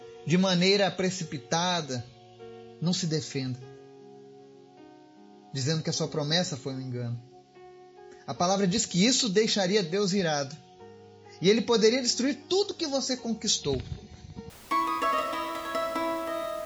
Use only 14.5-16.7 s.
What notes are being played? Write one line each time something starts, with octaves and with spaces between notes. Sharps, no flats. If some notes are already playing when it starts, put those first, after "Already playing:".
E4 C#6
D#6
C#5 E5
D#5
E5
E4 D#5
E5
C#5
E5
E4
D#5